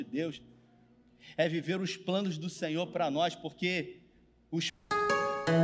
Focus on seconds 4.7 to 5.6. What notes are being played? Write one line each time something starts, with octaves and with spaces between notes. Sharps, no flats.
G#4
C#5
E3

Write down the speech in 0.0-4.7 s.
Deus, é viver os planos do Senhor para nós, porque os